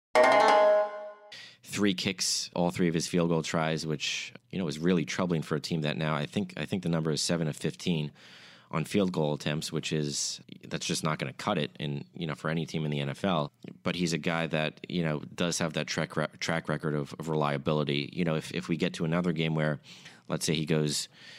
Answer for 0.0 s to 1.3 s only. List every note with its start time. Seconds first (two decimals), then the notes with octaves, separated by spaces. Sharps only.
0.15 B2
0.24 C3
0.32 G#3
0.40 A3
0.48 G#3